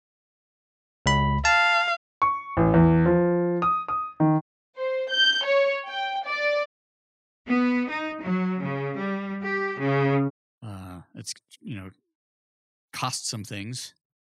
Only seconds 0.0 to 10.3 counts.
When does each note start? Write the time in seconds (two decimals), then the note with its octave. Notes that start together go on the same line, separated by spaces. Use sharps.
1.06 C#2 B5
1.45 F5 A5
2.22 C#6
2.57 A1
2.74 E2
3.06 F3
3.62 D#6
3.88 D#6
4.20 D#3
4.78 C5
5.11 G6
5.45 C#5
5.87 G5
6.25 D5
7.47 B3
7.87 D#4
8.21 F#3
8.59 C#3
8.95 G3
9.42 G4
9.78 C#3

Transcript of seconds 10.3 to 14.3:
uh, it's you know, cost some things